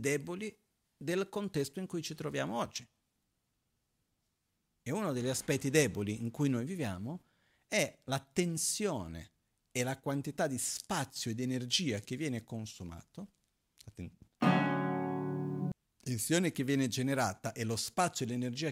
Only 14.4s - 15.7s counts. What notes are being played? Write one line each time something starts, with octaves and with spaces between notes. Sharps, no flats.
A2 D3 E3 F#3 C#4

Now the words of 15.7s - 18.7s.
tensione che viene generata e lo spazio e l'energia